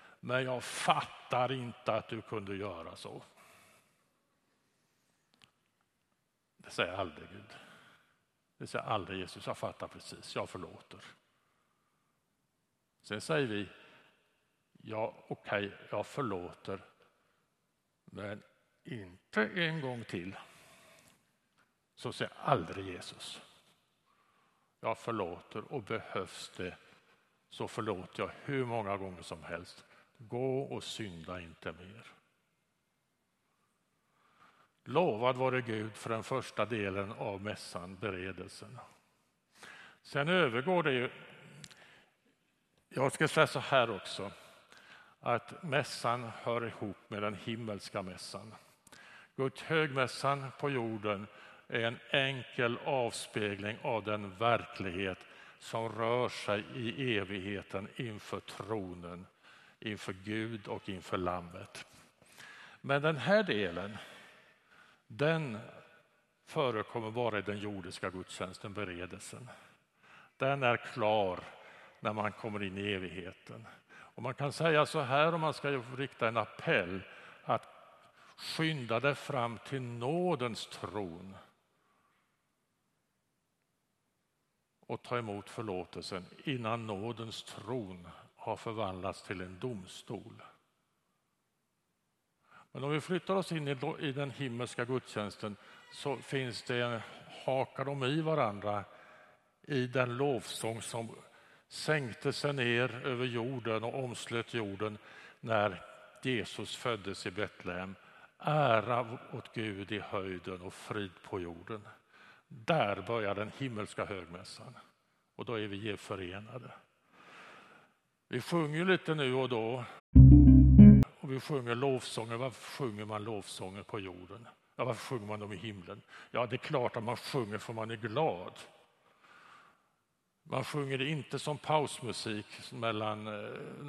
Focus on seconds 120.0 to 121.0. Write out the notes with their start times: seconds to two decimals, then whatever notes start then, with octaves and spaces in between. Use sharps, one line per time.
120.15 C2 C3 C4
120.32 D4
120.47 C4
120.78 C3 G#3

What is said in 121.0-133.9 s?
och vi sjunger lovsånger. Varför sjunger man lovsånger på jorden? Ja, varför sjunger man dem i himlen? Ja, det är klart att man sjunger för man är glad. Man sjunger det inte som pausmusik mellan eh,